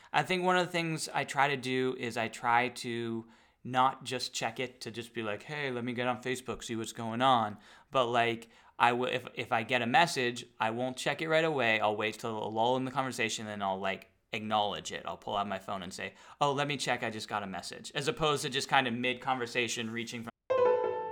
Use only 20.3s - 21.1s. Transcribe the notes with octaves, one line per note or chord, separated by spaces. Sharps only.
C5
B4
A4
A4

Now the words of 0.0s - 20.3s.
I think one of the things I try to do is I try to not just check it to just be like, hey, let me get on Facebook, see what's going on. But like, I will if if I get a message, I won't check it right away. I'll wait till a lull in the conversation, and I'll like acknowledge it. I'll pull out my phone and say, "Oh, let me check. I just got a message," as opposed to just kind of mid conversation reaching for